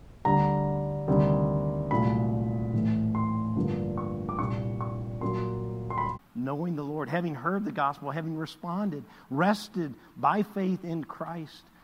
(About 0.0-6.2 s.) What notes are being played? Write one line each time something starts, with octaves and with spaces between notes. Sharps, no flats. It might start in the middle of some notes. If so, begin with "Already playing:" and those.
D2 D3 G3 A#5
D2 C3 D#3 G3
C2 A#2 F#3 A3 B5
A2 E3 A3
C6
G2 D3 F3 A#3
C#6
D6
C2 A#2 G3 C#6
C#6
A#2 F#3 A#3 C6
C6
B5